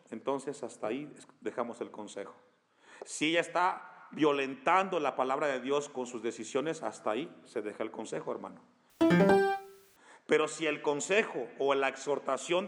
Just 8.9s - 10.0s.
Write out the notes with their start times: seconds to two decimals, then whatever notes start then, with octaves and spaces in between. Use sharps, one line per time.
9.01 E4
9.10 F3
9.20 G3
9.29 G4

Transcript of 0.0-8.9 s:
entonces hasta ahí dejamos el consejo. Si ella está violentando la palabra de Dios con sus decisiones, hasta ahí se deja el consejo, hermano.